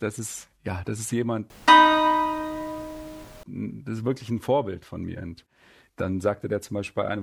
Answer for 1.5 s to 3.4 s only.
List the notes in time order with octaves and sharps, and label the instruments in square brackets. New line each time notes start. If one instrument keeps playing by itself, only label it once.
[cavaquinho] D#4 B5 D#6